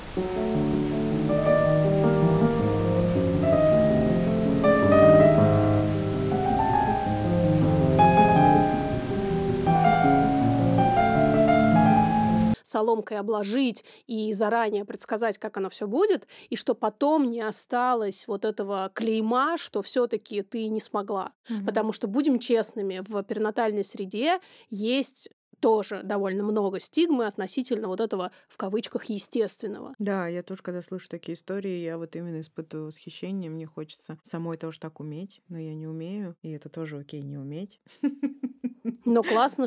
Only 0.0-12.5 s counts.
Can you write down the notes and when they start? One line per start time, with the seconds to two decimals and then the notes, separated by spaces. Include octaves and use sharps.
0.17 F#3
0.36 A3
0.55 D3
0.73 F#3
0.92 A3
1.10 D#3
1.29 F#3 D5
1.37 D#5
1.46 A#3 D5
1.66 D#3
1.85 G3
2.04 A#3
2.22 E3
2.41 A#3
2.59 G#2
2.78 F3
2.96 F3
3.15 F#2
3.34 D3
3.43 E5
3.52 D#3 D#5
3.71 D2
3.89 C3
4.08 F3
4.26 A3
4.45 C#3
4.64 G#3 D5
4.83 G2
4.92 D#5
5.01 D#3
5.20 G#3 E5
5.38 G#2
5.57 D#3
5.76 D#3
5.94 G3
6.13 C3
6.31 G#3 F#5
6.45 C#2 G5
6.59 A5
6.68 B2 G#5
6.87 G#3 G5
7.06 G#2
7.24 F3
7.43 D#3
7.62 F2
7.80 C3
7.99 F3 G#5
8.17 G#3 G#5
8.29 G#5
8.36 D3 G5
8.55 G#3
8.73 C#2
8.92 B2
9.10 G3
9.29 E2
9.48 B2
9.66 E3 G5
9.75 F#5
9.84 G#3 F5
9.93 F#5
10.04 C#3
10.22 G#3
10.41 A#2
10.59 F3
10.78 F#3 G5
10.96 A3 F5
11.15 D3 E5
11.34 A3 E5
11.48 A2 F5
11.71 E3 G#5
11.86 G#3 G5
11.96 G#5
12.09 A2
12.27 F3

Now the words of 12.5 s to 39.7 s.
соломкой обложить и заранее предсказать, как оно все будет, и что потом не осталось вот этого клейма, что все-таки ты не смогла. Потому что, будем честными, в перинатальной среде есть тоже довольно много стигмы относительно вот этого, в кавычках, естественного. Да, я тоже, когда слышу такие истории, я вот именно испытываю восхищение. Мне хочется самой тоже так уметь, но я не умею. И это тоже окей не уметь. Но классно,